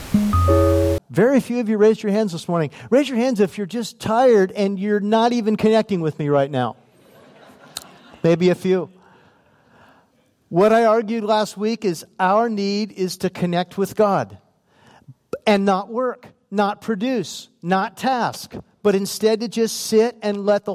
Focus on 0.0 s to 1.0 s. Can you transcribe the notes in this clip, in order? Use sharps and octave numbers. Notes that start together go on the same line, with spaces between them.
G#3
F2 D#6
E4 G#4 C#5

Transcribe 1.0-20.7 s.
Very few of you raised your hands this morning. Raise your hands if you're just tired and you're not even connecting with me right now. Maybe a few. What I argued last week is our need is to connect with God and not work, not produce, not task, but instead to just sit and let the